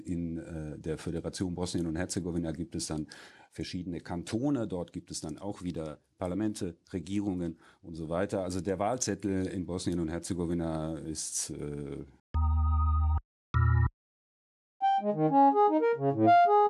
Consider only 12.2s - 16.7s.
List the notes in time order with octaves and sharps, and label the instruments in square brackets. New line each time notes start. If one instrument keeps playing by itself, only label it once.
[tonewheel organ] D#2
E2 A#2
[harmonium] G5
G#3
D#3
C#4
G#4
D#4
A#4
C#3
A2
F5
G#4